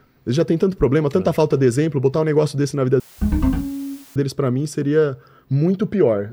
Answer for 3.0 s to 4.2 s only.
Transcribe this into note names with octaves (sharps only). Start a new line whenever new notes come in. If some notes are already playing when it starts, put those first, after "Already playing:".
G#3
D#4
C4
C#4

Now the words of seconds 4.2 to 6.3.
deles pra mim seria muito pior.